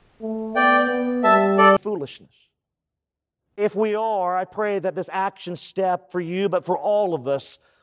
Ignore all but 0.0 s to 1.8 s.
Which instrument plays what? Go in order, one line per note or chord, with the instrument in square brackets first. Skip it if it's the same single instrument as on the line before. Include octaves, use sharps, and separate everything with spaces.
[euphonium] A3
[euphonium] B3 [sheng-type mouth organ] D5 G5
[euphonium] B3
[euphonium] G3 [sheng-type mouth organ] E5 A5
[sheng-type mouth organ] A4 D5